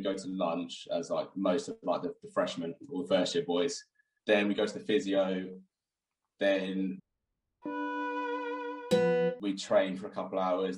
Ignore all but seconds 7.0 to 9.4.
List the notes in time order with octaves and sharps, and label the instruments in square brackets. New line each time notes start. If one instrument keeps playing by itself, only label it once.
[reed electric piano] D4 [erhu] B4
[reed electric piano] F3 [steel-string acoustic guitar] B3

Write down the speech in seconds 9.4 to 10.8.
we train for a couple hours.